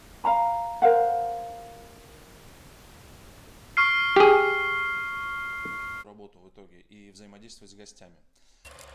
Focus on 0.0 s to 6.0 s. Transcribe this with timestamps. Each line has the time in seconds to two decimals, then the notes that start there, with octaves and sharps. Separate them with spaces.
0.24 F5 F#5 A#5 B5
0.82 A#4 C5 F5 F#5
3.77 C#6 F6 C7
4.16 G4 G#4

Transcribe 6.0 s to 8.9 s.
работу в итоге и взаимодействовать с гостями.